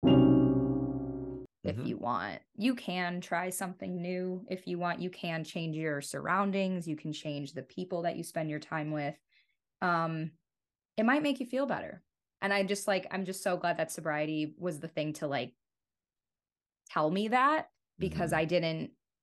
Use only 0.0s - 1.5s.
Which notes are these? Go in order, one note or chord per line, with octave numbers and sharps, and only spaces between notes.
B1 C3 G3 C#4 D#4 F7